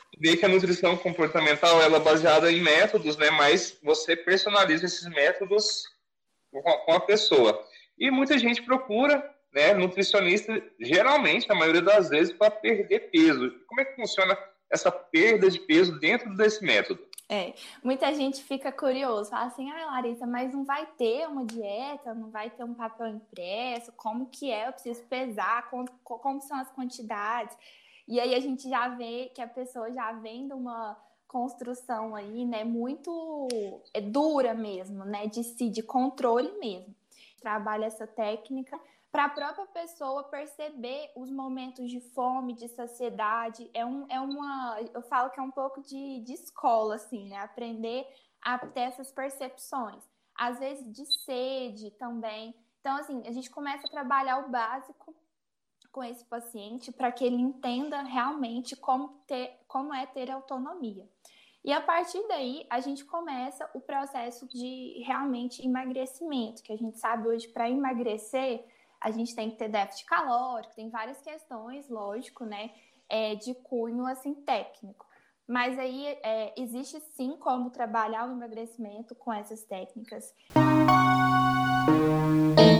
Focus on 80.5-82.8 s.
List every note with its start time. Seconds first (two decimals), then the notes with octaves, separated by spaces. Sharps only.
80.56 C3 D#4
80.88 F#5 C#6
81.88 D#3
82.57 D#2 E3 A3 D#4 A#6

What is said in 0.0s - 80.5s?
ver que a nutrição comportamental ela é baseada em métodos, né? Mas você personaliza esses métodos com a pessoa. E muita gente procura, né, nutricionista, geralmente, a maioria das vezes, para perder peso. Como é que funciona essa perda de peso dentro desse método? É, muita gente fica curioso, fala assim, ah, Larissa, mas não vai ter uma dieta, não vai ter um papel impresso, como que é? Eu preciso pesar, como, como são as quantidades? E aí a gente já vê que a pessoa já vem de uma construção aí, né, muito é, dura mesmo, né, de si, de controle mesmo. Trabalha essa técnica para a própria pessoa perceber os momentos de fome, de saciedade. É, um, é uma, eu falo que é um pouco de, de escola, assim, né, aprender a ter essas percepções. Às vezes de sede também. Então, assim, a gente começa a trabalhar o básico com esse paciente para que ele entenda realmente como, ter, como é ter autonomia. E a partir daí, a gente começa o processo de realmente emagrecimento, que a gente sabe hoje para emagrecer, a gente tem que ter déficit calórico, tem várias questões, lógico, né, é, de cunho assim técnico. Mas aí é, existe sim como trabalhar o emagrecimento com essas técnicas.